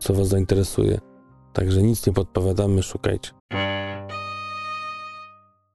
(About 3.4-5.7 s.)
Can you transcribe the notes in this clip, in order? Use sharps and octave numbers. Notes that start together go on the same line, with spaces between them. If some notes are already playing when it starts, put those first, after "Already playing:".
G2
D#5